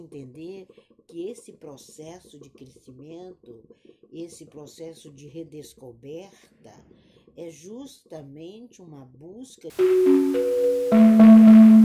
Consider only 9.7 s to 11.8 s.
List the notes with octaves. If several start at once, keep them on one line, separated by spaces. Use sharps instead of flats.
F#4
C#4
B4
B4
A3
A3
A3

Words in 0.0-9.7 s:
entender que esse processo de crescimento, esse processo de redescoberta, é justamente uma busca